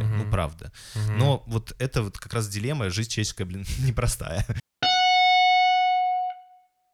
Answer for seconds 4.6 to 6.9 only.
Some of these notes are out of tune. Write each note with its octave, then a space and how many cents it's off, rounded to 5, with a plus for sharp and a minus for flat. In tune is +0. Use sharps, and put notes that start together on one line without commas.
F#5 -15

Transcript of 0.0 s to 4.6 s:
Мгм. Ну, правда. Мгм. Но вот это вот как раз дилемма, жизнь человеческая, блин, непростая.